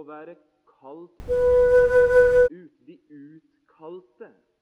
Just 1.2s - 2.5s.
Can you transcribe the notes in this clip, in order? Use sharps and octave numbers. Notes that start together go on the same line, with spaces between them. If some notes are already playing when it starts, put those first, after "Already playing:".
B4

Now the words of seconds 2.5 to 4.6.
ut, de utkalte,